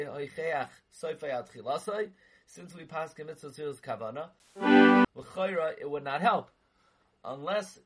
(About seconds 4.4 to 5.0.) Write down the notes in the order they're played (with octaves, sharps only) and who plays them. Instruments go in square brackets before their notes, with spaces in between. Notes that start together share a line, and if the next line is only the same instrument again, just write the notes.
[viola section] G3 B3 D4 G4 B4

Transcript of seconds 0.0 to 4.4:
hoicheach soifei al. Since we pass mitzvah tzilus kavana,